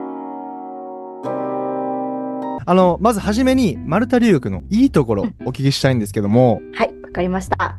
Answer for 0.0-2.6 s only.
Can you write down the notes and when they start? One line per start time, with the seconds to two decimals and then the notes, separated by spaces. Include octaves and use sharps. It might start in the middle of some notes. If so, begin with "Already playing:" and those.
Already playing: D#3 F#3 A#3 C#4 B5
1.23 C3 D#3 G3 C4
2.42 A#5